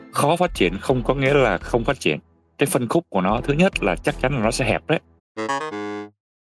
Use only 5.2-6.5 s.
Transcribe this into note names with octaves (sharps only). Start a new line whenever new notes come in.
A2
C#3
D#3
G#2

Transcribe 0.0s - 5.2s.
khó phát triển không có nghĩa là không phát triển cái phân khúc của nó, thứ nhất là chắc chắn là nó sẽ hẹp đấy.